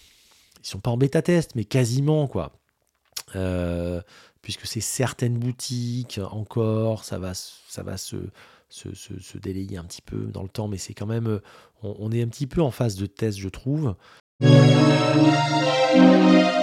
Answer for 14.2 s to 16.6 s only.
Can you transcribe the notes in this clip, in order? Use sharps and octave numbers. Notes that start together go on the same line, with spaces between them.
B2 D3 C#5 G#6
D3 D#4 E6
F5 A#5
C5 E5 G5
F#3 C4 D#4
D#5 F5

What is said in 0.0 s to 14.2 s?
Ils sont pas en bêta-test, mais quasiment, quoi. Euh, puisque c'est certaines boutiques encore, ça va, ça va se, se, se, délayer un petit peu dans le temps, mais c'est quand même. On, est un petit peu en phase de test, je trouve.